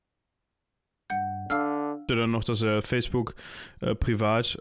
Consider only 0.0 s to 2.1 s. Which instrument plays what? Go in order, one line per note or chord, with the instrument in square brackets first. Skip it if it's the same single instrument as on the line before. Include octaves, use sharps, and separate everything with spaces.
[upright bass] G2 [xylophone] F#5 G6
[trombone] D3 [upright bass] D4 [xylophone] F5 E6 F6